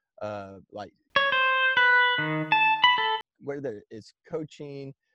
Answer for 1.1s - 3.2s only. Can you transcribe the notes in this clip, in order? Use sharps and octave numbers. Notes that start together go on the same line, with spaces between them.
C#5
C5
B4
D#3
A5
B5
A4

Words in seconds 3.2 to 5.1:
whether it's coaching,